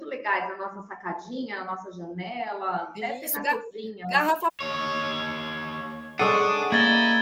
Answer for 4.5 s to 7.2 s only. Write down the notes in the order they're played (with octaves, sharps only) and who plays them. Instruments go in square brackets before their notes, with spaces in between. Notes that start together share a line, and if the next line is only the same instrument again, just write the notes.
[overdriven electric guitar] D#2 C#5
[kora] G#3 C#4 A4 [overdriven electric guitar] D4 [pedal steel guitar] F#5 D#6 [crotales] D#7
[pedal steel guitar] A#3 D#5 [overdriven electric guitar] E4 [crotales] G#6 A6 G7